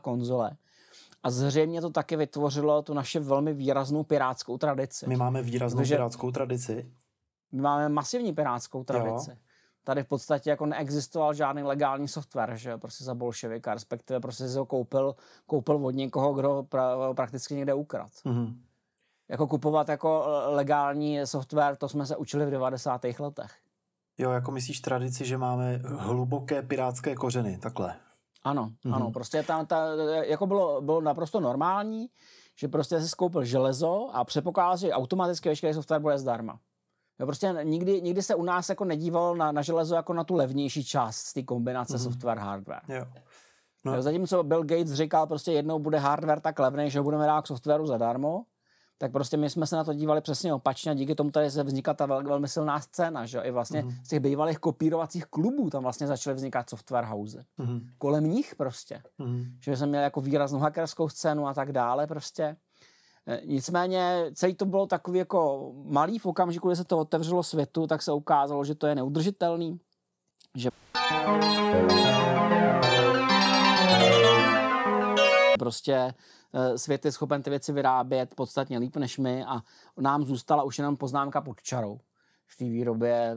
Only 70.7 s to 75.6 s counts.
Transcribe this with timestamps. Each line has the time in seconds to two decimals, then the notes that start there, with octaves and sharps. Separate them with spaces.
70.95 B3 G5 A5
71.10 D#3
71.27 G#3
71.41 G#3 G#5 A#5
71.57 G#3
71.73 F#2
71.88 G#3 G#5 A#5
72.05 C3
72.20 F3
72.36 G#3
72.51 F3
72.67 C3
72.82 B2 G5 A5
72.98 C4
73.14 C4
73.29 G3 G5 A5
73.41 G#5 A#5
73.46 C4
73.53 G#5 A#5
73.60 G3 G5 A5
73.76 F#3 G5 A5
73.89 F#5 G#5
73.92 A#2
74.00 D#5 F5
74.07 A#2 D5 E5
74.23 A3 D5 E5
74.39 C4
74.55 C4
74.70 B3
74.86 G#3
75.01 B3
75.17 B3 C#5 D#5
75.32 B3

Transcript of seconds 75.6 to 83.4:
prostě eh, svět je schopen ty věci vyrábět podstatně líp než my a nám zůstala už jenom poznámka pod čarou v té výrobě,